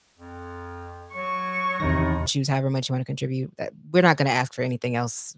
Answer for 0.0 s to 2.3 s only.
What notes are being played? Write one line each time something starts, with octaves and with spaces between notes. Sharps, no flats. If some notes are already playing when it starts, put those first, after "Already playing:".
F2
F#3 C#6
E2 A2 C3 D#3 D#4 A#6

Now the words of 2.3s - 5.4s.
choose however much you want to contribute we're not going to ask for anything else